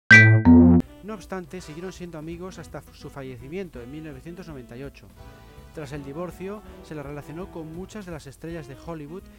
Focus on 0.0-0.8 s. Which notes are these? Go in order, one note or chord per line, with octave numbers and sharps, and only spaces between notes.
A2 G6 B6 D7
F2 B3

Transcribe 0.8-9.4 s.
No obstante, siguieron siendo amigos hasta su fallecimiento en 1998. Tras el divorcio, se la relacionó con muchas de las estrellas de Hollywood,